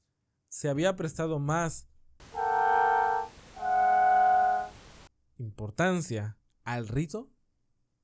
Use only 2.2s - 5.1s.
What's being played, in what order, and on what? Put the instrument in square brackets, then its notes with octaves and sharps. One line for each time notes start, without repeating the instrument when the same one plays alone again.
[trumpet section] A#3 A4 A#4 F#5 G5
G#3 F5 F#5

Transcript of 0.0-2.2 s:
se había prestado más